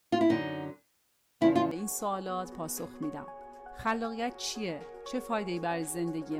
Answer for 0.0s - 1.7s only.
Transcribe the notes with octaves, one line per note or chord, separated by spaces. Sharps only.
F4
E4
F#2 D3 F#3 D#4
E2 C#3 F3 E4
F4